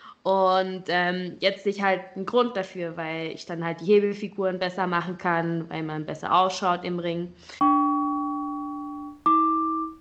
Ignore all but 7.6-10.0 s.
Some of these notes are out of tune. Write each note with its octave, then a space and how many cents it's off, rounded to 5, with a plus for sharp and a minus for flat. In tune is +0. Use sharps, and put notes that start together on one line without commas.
D4 +0 G5 +0 C#6 +35
E4 -45 D6 +5